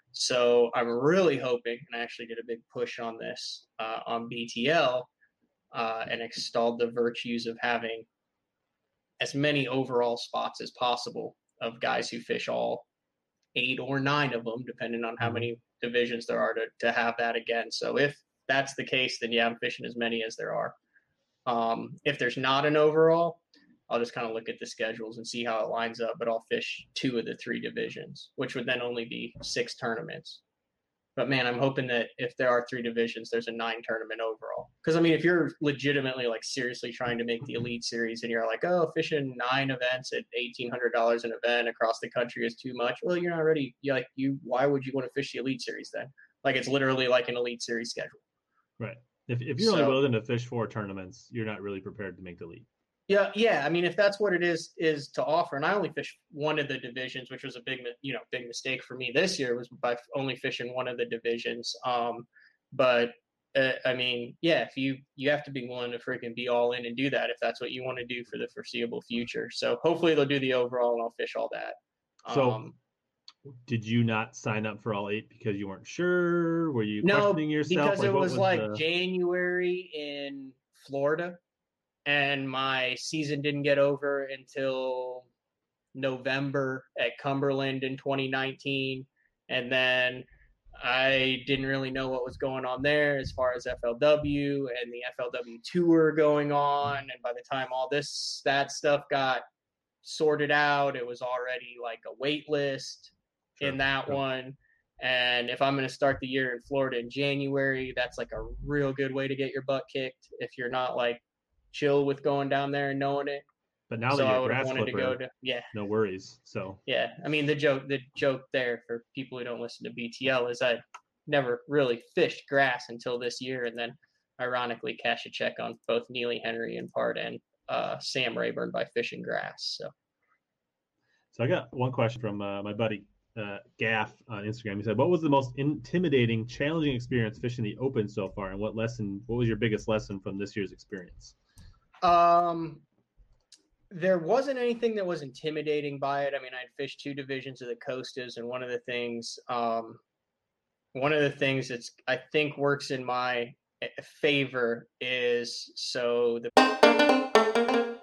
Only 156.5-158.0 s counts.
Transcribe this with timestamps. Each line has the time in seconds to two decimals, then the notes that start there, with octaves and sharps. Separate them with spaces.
156.57 C4 D#4
156.83 A#3 D4
156.99 D4
157.09 C4
157.35 A3
157.55 A#3
157.68 C4
157.74 A#3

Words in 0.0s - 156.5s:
So I'm really hoping, and I actually did a big push on this uh, on BTL uh, and extolled the virtues of having as many overall spots as possible of guys who fish all eight or nine of them, depending on how Mhm. many divisions there are to, to have that again. So if that's the case, then yeah, I'm fishing as many as there are. Um, if there's not an overall, I'll just kind of look at the schedules and see how it lines up, but I'll fish two of the three divisions, which would then only be six tournaments. But man, I'm hoping that if there are three divisions, there's a nine tournament overall. Because I mean, if you're legitimately like seriously trying to make the elite series and you're like, oh, fishing nine events at eighteen hundred dollars an event across the country is too much. Well, you're not ready. You like you. Why would you want to fish the elite series then? Like it's literally like an elite series schedule. Right. If, if you're only willing to fish four tournaments, you're not really prepared to make the leap. Yeah, yeah. I mean, if that's what it is is to offer, and I only fished one of the divisions, which was a big, you know, big mistake for me this year was by only fishing one of the divisions. Um, but uh, I mean, yeah, if you you have to be willing to freaking be all in and do that if that's what you want to do for the foreseeable future. So hopefully they'll do the overall, and I'll fish all that. So- um, Did you not sign up for all eight because you weren't sure? Were you No, questioning yourself? because it what was, like the- January in Florida, and my season didn't get over until November at Cumberland in 2019, and then I didn't really know what was going on there as far as FLW and the FLW tour going on, and by the time all this that stuff got sorted out. It was already like a wait list Sure. in that Sure. one. And if I'm going to start the year in Florida in January, that's like a real good way to get your butt kicked if you're not like chill with going down there and knowing it. But now so that I you're a would have wanted flipper, to go to yeah, no worries. So yeah. I mean the joke the joke there for people who don't listen to BTL is I never really fished grass until this year and then ironically cash a check on both Neely Henry in part and uh, Sam Rayburn by fishing grass. So So I got one question from uh, my buddy uh, Gaff on Instagram. He said, "What was the most intimidating, challenging experience fishing the Open so far, and what lesson? What was your biggest lesson from this year's experience?" Um, there wasn't anything that was intimidating by it. I mean, I'd fished two divisions of the Costas, and one of the things, um, one of the things that's I think works in my eh, favor is so the